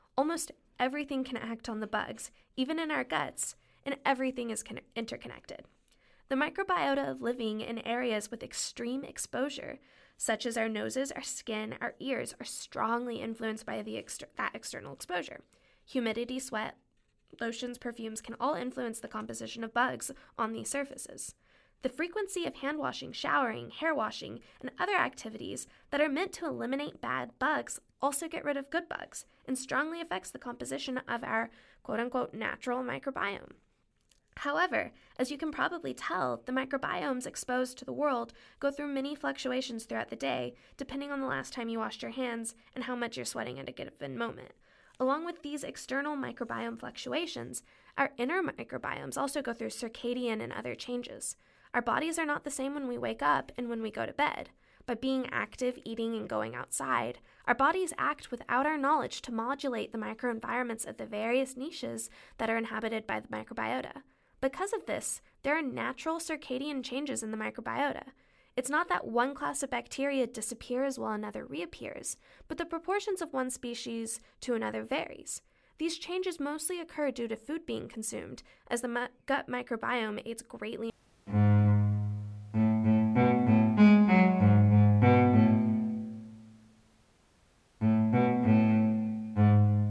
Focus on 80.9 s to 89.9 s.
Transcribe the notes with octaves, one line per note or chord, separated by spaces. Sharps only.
G#2
A2
A2
B2
A2
G#3
F#3
G#2
G#2
B2
A2
A2
B2
A2
G#2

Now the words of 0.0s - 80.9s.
almost everything can act on the bugs, even in our guts, and everything is con- interconnected. The microbiota living in areas with extreme exposure, such as our noses, our skin, our ears, are strongly influenced by the exter- that external exposure. Humidity, sweat, lotions, perfumes can all influence the composition of bugs on these surfaces. The frequency of hand washing, showering, hair washing, and other activities that are meant to eliminate bad bugs also get rid of good bugs and strongly affects the composition of our quote unquote natural microbiome. However, as you can probably tell, the microbiomes exposed to the world go through many fluctuations throughout the day, depending on the last time you washed your hands and how much you're sweating at a given moment. Along with these external microbiome fluctuations, our inner microbiomes also go through circadian and other changes. Our bodies are not the same when we wake up and when we go to bed. By being active, eating, and going outside, our bodies act without our knowledge to modulate the microenvironments of the various niches that are inhabited by the microbiota. Because of this, there are natural circadian changes in the microbiota. It's not that one class of bacteria disappears while another reappears, but the proportions of one species to another varies. These changes mostly occur due to food being consumed, as the gut microbiome aids greatly